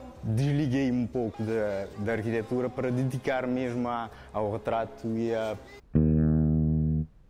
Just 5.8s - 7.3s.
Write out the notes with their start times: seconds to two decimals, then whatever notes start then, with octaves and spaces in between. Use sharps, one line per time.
5.95 D#2